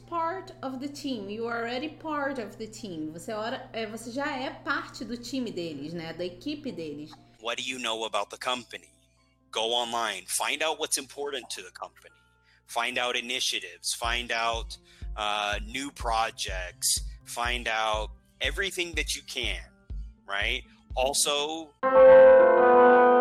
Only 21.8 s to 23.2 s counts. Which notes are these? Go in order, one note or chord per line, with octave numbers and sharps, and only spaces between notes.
C4
A3
B4
F4
B3
B3
G5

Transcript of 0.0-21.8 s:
part of the team. You are already part of the team. Você, é, você já é parte do time deles, né, da equipe deles. What do you know about the company? Go online, find out what's important to the company. find out initiatives, find out uh, new projects, find out everything that you can, right? Also,